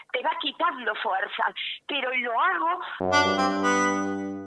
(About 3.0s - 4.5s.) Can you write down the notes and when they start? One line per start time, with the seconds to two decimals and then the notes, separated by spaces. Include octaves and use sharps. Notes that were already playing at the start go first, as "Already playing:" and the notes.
Already playing: F#2
3.12 D4
3.24 G2
3.38 C4
3.63 B3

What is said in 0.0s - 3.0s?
te va quitando fuerza, pero lo hago